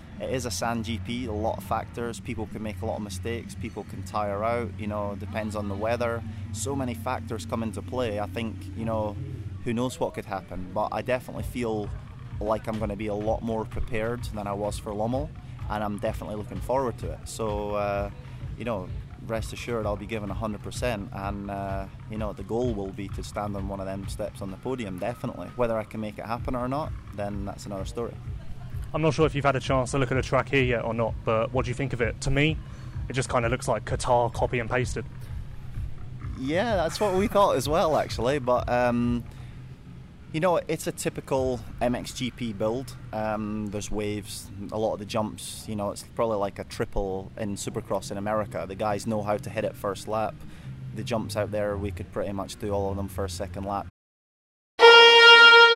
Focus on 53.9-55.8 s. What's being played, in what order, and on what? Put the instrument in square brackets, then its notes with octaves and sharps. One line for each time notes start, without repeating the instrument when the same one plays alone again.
[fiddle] A#4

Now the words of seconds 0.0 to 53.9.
it is a sand GP, a lot of factors. People can make a lot of mistakes, people can tire out, you know, depends on the weather. So many factors come into play. I think, you know, who knows what could happen, but I definitely feel like I'm going to be a lot more prepared than I was for Lommel, and I'm definitely looking forward to it. So, uh, you know, rest assured I'll be given 100%, and uh, you know, the goal will be to stand on one of them steps on the podium, definitely. Whether I can make it happen or not, then that's another story. I'm not sure if you've had a chance to look at the track here yet or not, but what do you think of it? To me, it just kind of looks like Qatar copy and pasted. Yeah, that's what we thought as well, actually. But um, you know, it's a typical MXGP build. Um, there's waves, a lot of the jumps. You know, it's probably like a triple in Supercross in America. The guys know how to hit it first lap. The jumps out there, we could pretty much do all of them first, second lap.